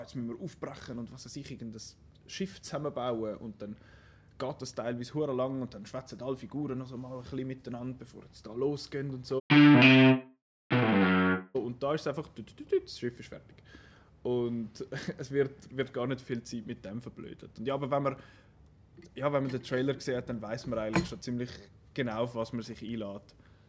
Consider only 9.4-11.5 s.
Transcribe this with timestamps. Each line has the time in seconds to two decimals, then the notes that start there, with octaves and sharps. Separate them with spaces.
9.51 D3
9.74 B2
9.82 C3
10.72 B2
10.82 A2
10.92 G2
11.01 F#2